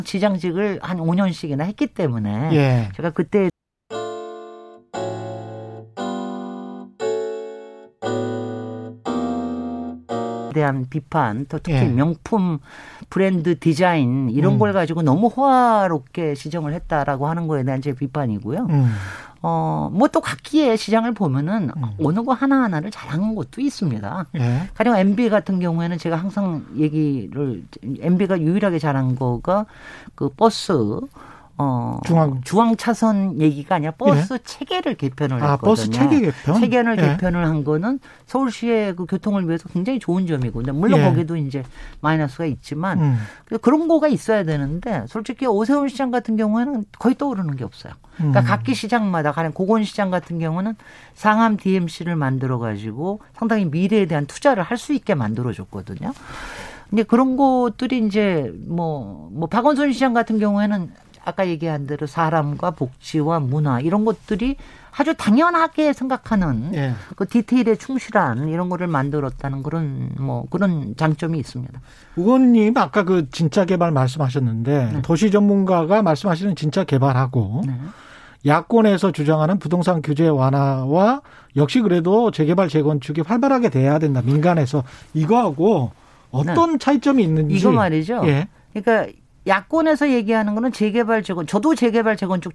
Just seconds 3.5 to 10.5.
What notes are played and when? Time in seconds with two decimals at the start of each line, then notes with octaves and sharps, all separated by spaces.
3.91 A3 D4 F4
4.94 A2 F3 A3 C#4 F#4
5.97 G3 B3 D4 F4
7.00 A3 C#4 F#4 A4
8.02 A2 F#3 B3 D4 F#4
9.06 E2 C3 F3 A#3 D#4
10.09 A#2 F#3 A#3 D#4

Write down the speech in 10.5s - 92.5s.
대한 비판, 또 특히 예. 명품 브랜드 디자인 이런 음. 걸 가지고 너무 호화롭게 시정을 했다라고 하는 거에 대한 제 비판이고요. 음. 어, 뭐또 각기의 시장을 보면은 음. 어느 거 하나하나를 잘한 것도 있습니다. 예. 가령 MB 같은 경우에는 제가 항상 얘기를 MB가 유일하게 잘한 거가 그 버스 어, 중앙 중앙 차선 얘기가 아니라 버스 예. 체계를 개편을 아, 했거든요. 버스 체계 개편. 체계를 예. 개편을 한 거는 서울시의 그 교통을 위해서 굉장히 좋은 점이고, 물론 예. 거기도 이제 마이너스가 있지만 음. 그런 거가 있어야 되는데 솔직히 오세훈 시장 같은 경우에는 거의 떠오르는 게 없어요. 그러니까 음. 각기 시장마다 가령 고건 시장 같은 경우는 상암 DMC를 만들어 가지고 상당히 미래에 대한 투자를 할수 있게 만들어 줬거든요. 근데 그런 것들이 이제 뭐, 뭐 박원순 시장 같은 경우에는 아까 얘기한 대로 사람과 복지와 문화 이런 것들이 아주 당연하게 생각하는 예. 그 디테일에 충실한 이런 거를 만들었다는 그런 뭐 그런 장점이 있습니다. 의원님 아까 그 진짜 개발 말씀하셨는데 네. 도시 전문가가 말씀하시는 진짜 개발하고 네. 야권에서 주장하는 부동산 규제 완화와 역시 그래도 재개발 재건축이 활발하게 돼야 된다 민간에서 이거하고 어떤 네. 차이점이 있는지 이거 말이죠. 예. 그러니까 야권에서 얘기하는 거는 재개발 재건 저도 재개발 재건축